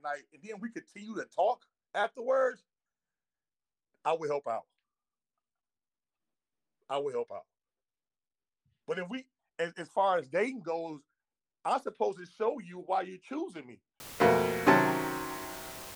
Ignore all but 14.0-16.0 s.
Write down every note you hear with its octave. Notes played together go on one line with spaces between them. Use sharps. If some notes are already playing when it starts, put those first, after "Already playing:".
F2 B2 A3 A#3
C3 D#3 F#3 C#4 A5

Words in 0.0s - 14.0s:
night and then we continue to talk afterwards, I will help out. I will help out. But if we as, as far as dating goes, I'm supposed to show you why you're choosing me.